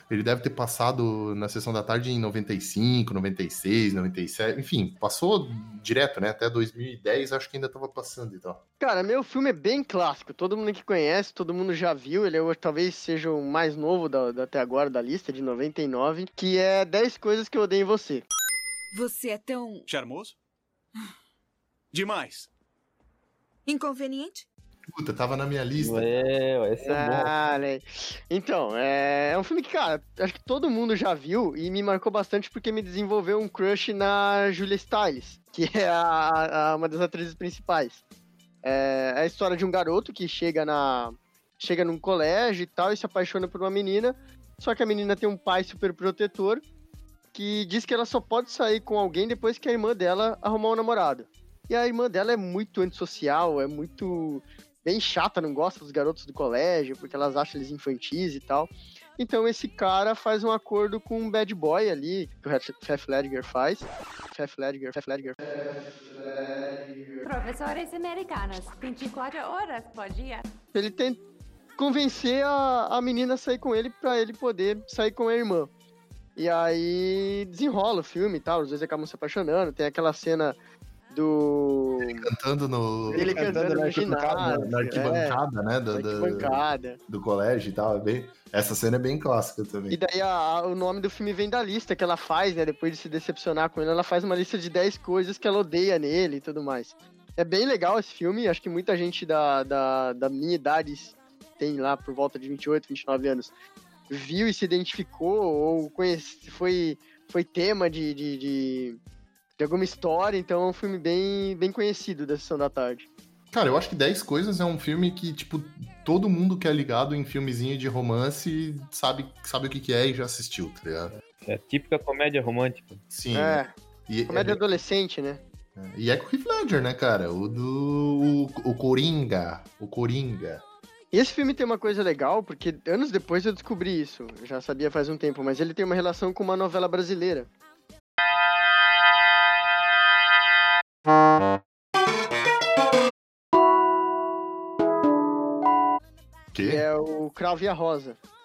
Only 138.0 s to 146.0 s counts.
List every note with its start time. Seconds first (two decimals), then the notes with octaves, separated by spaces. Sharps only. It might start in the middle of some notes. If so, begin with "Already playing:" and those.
138.18 F5 A5 B5 D#6 G6
141.07 D#3
141.38 G2
141.94 F#4
142.07 G#3
142.31 A#2
142.46 A#4
142.61 E5
142.77 C4
142.92 A#3
143.53 E4 F#4 B5
144.79 E4 G#4
145.04 D4
145.62 F#5 B5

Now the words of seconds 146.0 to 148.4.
Que? é o Cravo e a Rosa.